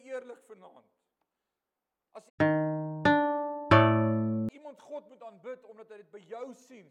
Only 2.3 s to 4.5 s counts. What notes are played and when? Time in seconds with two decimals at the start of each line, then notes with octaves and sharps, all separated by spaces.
2.40 D#3
3.05 D4
3.71 A2 A3 C#5 D5